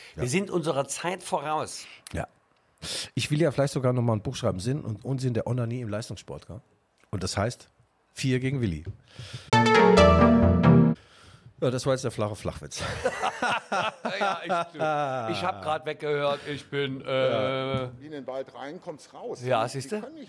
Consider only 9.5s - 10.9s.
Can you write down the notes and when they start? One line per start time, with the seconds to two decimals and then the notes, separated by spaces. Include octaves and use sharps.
9.53 A#2 A4
9.66 A4
9.74 F#3 A3 G#4 A#4
9.97 E2 D5 E5
10.19 B2 G3 A#3
10.42 F2
10.63 C3 E3 G3 A#3